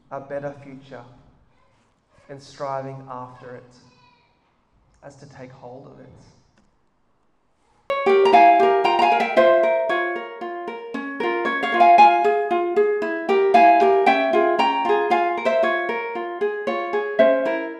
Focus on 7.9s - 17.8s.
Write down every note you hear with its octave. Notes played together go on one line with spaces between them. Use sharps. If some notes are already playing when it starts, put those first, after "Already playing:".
Already playing: C#5
G4 A#4
A#5
E4 F5 G#5
G4 A#4
F4 G5 A#5
A#5
F5 G#5
A#4
E5 G5
F4 C5 E5
A#4
F4 C#5
A#4
F4
A#4
C#4
F4 A#4
C#4 C#5
C#5 F5
F4 A#4
F5 G#5
F4 F5 G#5
G#4
F4
G#4
E4
G4 A#4
E4 F5 G#5
G4 A#4
C#4 E5 G5
F4 G#4
C#4 G5 A#5
F4 G#4
F4 F5 G#5
A#4
C5 E5
F4 C#5
A#4
F4
G#4
F4 C#5
G#4
C#4 C5 E5
E4 A#4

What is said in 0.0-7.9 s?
a better future and striving after it as to take hold of it.